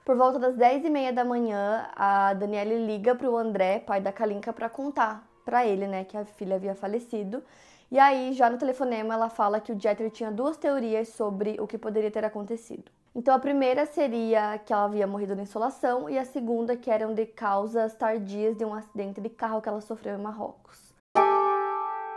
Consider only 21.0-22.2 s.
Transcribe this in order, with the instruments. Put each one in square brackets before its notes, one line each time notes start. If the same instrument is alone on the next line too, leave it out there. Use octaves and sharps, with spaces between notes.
[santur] G4 A4 G#5 D6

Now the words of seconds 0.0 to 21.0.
Por volta das 10 e meia da manhã, a Daniele liga para o André, pai da Kalinka, para contar para ele, né, que a filha havia falecido e aí, já no telefonema, ela fala que o Jeter tinha duas teorias sobre o que poderia ter acontecido. Então, a primeira seria que ela havia morrido na insolação, e a segunda que eram de causas tardias de um acidente de carro que ela sofreu em Marrocos.